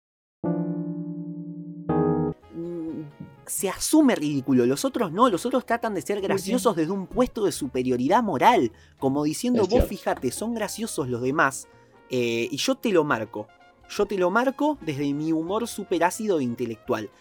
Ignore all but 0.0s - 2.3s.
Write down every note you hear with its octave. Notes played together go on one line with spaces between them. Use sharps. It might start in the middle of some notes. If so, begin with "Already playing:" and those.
E3 F3 D4
E2 D#3 G#4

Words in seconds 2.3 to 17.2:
mm, se asume ridículo. Los otros no. Los otros tratan de ser graciosos desde un puesto de superioridad moral. Como diciendo, Es vos cierto. fíjate, son graciosos los demás. eh, y yo te lo marco. Yo te lo marco desde mi humor super ácido e intelectual.